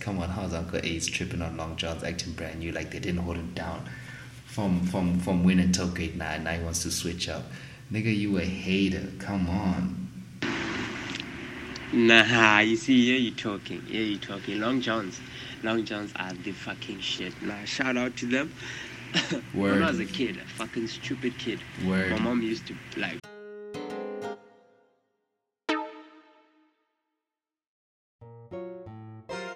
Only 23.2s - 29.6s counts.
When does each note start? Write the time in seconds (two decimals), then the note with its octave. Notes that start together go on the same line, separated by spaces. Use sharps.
23.23 G#3
23.74 F#3 B3 D4 A4 C6
23.90 G#3 C4
24.22 G#3 A#3 G4 A#4
25.69 D#4 A4
28.21 A#2
28.51 F#3 F4 C#5
28.86 A2
29.29 F#3 F4 G4 A#4 C5 E5